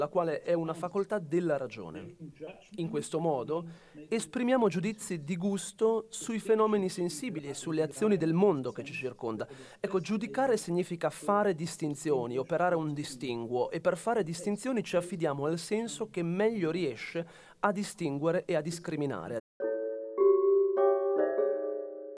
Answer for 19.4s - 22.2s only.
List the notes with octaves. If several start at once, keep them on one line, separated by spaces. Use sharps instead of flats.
E4 A4 C#5
F#4 G4
G4 C#5 E5 G5 D6
D#4 G#4 A#4 C5 D5 E5
G#4 C#5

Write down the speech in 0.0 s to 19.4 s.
la quale è una facoltà della ragione. In questo modo esprimiamo giudizi di gusto sui fenomeni sensibili e sulle azioni del mondo che ci circonda. Ecco, giudicare significa fare distinzioni, operare un distinguo e per fare distinzioni ci affidiamo al senso che meglio riesce a distinguere e a discriminare, a